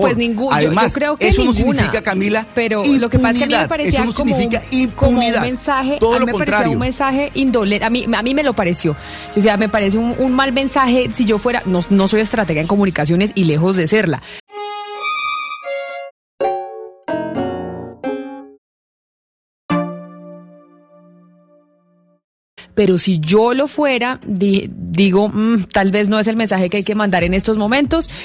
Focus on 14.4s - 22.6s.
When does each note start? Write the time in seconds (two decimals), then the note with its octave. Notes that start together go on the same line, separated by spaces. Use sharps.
14.53 G#4
15.00 D6 D#6
15.62 C#5 F5
16.40 F#4 A4 C#5 G5
17.08 F1 D#4 E4 A#5
17.35 A#1 F2 A#3 C#4 F#4
18.04 C4 C#4 G#4
19.70 F3 D4 D5